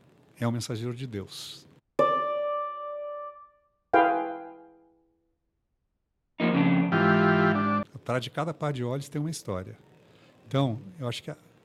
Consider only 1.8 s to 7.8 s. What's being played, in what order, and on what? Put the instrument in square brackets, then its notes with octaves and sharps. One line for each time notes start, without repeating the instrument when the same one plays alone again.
[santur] D5
[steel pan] E4 G#4 B4 F5 G5
[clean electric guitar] F3 A#3 D#4
F2 C#3 D4
[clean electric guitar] G#2 [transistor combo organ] E3 F4 G4
[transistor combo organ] D4